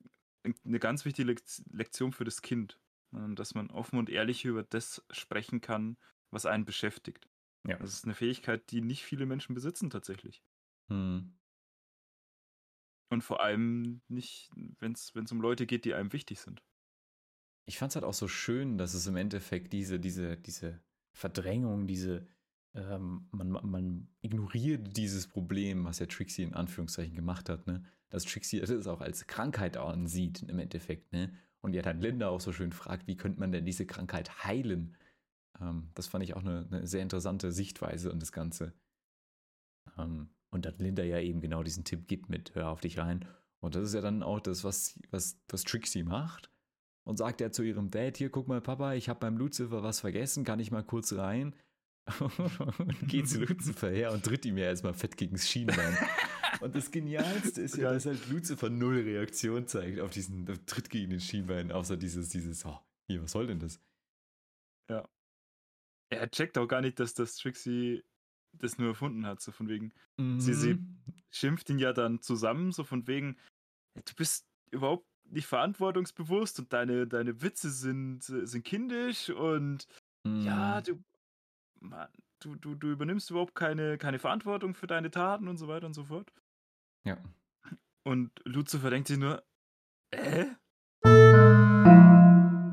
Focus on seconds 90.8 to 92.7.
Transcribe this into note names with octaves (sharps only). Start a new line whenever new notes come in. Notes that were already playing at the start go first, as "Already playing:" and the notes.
A#2 A4
G#3
F3 E4 F4